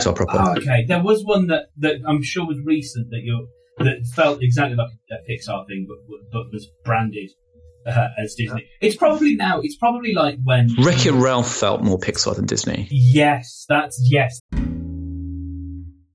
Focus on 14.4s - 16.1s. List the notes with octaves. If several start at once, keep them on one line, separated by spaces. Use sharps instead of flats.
E2 C#4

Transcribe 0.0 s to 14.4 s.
Pixar proper. Oh, okay, there was one that, that I'm sure was recent that you that felt exactly like a Pixar thing, but but was branded uh, as Disney. It's probably now. It's probably like when Wreck It Ralph felt more Pixar than Disney, Yes, that's yes,